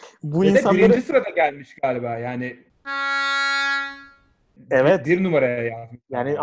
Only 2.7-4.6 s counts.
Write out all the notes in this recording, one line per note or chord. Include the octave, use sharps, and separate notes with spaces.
C#4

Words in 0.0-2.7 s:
bu Ve insanları birinci sırada gelmiş galiba yani.